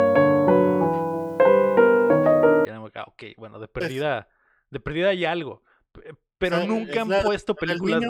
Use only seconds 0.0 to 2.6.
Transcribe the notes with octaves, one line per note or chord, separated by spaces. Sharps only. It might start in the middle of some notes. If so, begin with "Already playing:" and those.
Already playing: G2 A#3 C#5
D3 C#5
F#3 B4
E3
E4
C5
G3 B4
B3 A#4
D#3 C#5
D#5
D4 A#4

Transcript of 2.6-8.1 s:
Ya me quedaba, Ok, bueno, de perdida, de perdida hay algo. Pero sea, nunca han la- puesto la del películas niño.